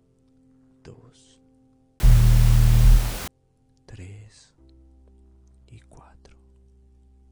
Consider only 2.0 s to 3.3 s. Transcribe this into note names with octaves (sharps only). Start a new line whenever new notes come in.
D#1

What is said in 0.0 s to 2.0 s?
dos,